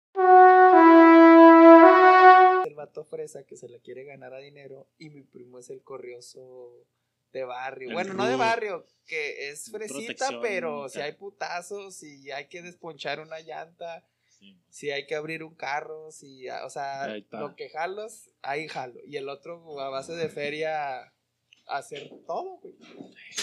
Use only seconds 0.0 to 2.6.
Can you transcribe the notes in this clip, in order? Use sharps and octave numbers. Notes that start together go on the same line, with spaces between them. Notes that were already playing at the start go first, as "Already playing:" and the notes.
F#4
E4
F#4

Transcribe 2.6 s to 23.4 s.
el vato fresa que se la quiere ganar a dinero y mi primo es el corrioso de barrio. El bueno, no de barrio, que es fresita, Protección, pero si hay putazos, si hay que desponchar una llanta, Sí, si hay que abrir un carro, si, o sea, lo que jalos, ahí jalo. Y el otro a base de feria hacer todo, güey.